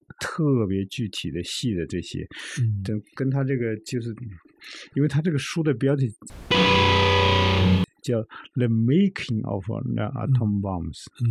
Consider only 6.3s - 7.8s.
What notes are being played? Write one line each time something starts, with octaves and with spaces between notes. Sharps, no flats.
F#2 B4